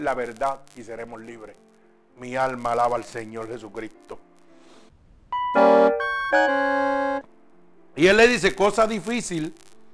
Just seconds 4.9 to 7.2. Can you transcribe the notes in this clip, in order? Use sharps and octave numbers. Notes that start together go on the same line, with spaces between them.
B5
G3 A#3 C#4 A#4 D5 G5
C#6 G6
D#4 C#5 F#5 G#5 F#6
C#4 C5